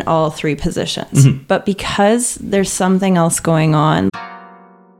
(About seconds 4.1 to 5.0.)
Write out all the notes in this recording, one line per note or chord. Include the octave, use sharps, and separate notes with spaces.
F#3 G3 A#3 B3 F4 F#4